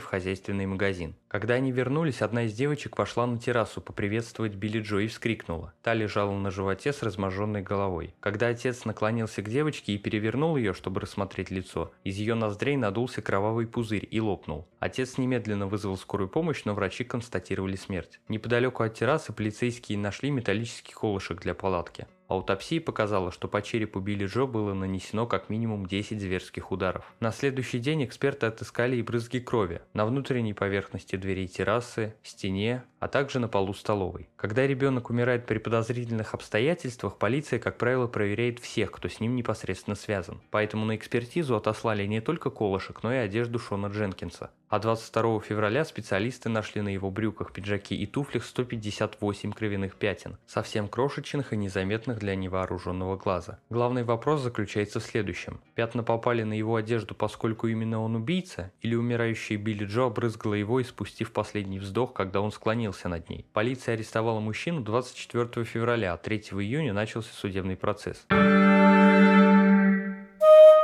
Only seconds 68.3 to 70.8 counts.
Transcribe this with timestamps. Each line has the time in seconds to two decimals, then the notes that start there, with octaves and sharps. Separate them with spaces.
68.31 G3 D4 A4
70.41 D#5